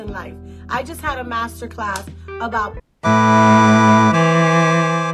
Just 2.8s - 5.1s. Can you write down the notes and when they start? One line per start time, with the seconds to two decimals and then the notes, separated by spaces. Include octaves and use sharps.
3.04 A2 E4 B4 D6
4.14 E3 C5 G#5 D6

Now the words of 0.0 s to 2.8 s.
in life? I just had a master class about